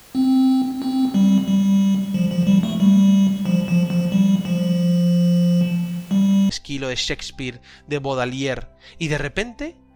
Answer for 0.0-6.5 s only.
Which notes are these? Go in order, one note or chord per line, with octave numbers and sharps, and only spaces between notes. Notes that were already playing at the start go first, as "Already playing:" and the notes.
C4
C4
G3
G3
F3
F3
G3
A3
G3
F3
F3
F3
G3
F3
G3